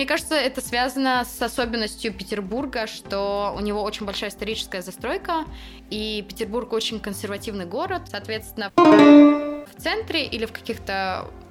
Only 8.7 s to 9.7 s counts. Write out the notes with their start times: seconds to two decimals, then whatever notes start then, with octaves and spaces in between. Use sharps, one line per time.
8.78 F4
8.85 D#4
8.92 G#3
8.99 D4